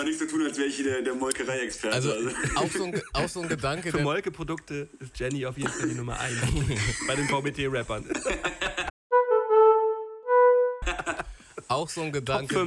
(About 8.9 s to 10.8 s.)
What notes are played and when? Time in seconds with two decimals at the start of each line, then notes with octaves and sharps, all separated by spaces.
9.12 B4
9.31 A4
9.50 A4
10.25 B4